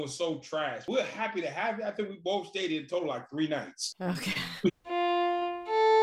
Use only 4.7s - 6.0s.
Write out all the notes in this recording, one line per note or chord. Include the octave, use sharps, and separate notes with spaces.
F4
A4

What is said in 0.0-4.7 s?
was so trash. We are happy to have it. I think we both stayed in total like three nights. Okay.